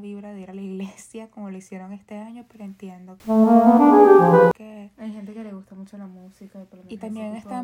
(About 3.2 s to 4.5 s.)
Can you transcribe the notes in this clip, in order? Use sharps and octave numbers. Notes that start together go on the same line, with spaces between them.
A3
A#3
B3
D4
G#4
G4
F3
B4